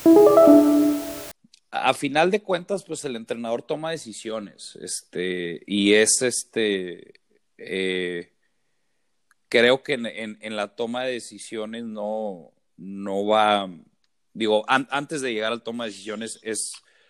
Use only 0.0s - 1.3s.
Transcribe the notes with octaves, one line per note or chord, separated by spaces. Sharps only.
E4
G#4
D5
E5
D4